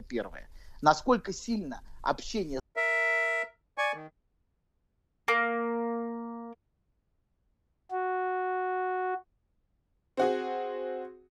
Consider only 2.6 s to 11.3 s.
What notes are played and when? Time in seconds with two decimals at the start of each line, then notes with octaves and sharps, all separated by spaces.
2.77 A#4 E5
3.78 D5 G#5 C#6
3.94 D#3
5.28 A#3
7.91 F#4
10.17 C4 F#4 G#4